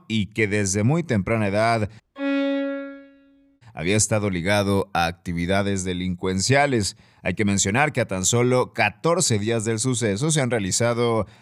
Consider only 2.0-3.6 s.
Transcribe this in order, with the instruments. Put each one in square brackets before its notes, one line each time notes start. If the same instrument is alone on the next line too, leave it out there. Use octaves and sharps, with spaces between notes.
[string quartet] C#4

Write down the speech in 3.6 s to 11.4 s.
había estado ligado a actividades delincuenciales. Hay que mencionar que a tan solo 14 días del suceso se han realizado